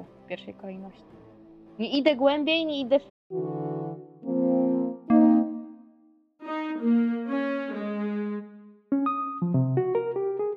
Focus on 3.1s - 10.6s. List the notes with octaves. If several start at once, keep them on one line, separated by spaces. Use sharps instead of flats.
D3 E3 F#4
F3 A#3 C4
A#3 C4 D#4
D#4
A#3
C#4
G#3
C#4
D#6
F3
C3
F#4
A#4
G4
G#4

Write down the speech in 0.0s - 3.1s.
w pierwszej kolejności. Nie idę głębiej, nie idę,